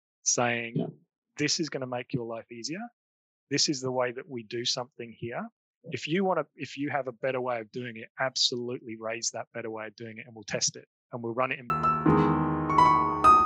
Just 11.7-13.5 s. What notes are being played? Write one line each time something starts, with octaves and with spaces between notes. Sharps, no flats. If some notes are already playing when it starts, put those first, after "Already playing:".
Already playing: D#2 E6
E6
E2 D#3 G#3
C#6
B5
C#6
D#6